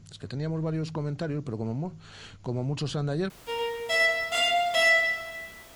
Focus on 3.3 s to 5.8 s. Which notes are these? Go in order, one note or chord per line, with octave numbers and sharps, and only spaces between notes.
A#4
E5
F5
E5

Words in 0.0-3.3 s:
Es que teníamos varios comentarios, pero como, como muchos han de ayer.